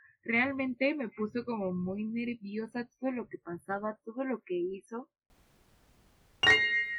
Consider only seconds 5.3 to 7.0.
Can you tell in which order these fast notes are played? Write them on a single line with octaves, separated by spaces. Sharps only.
F7 A#6 C7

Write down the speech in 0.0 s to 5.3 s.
realmente me puso como muy nerviosa todo lo que pasaba, todo lo que hizo.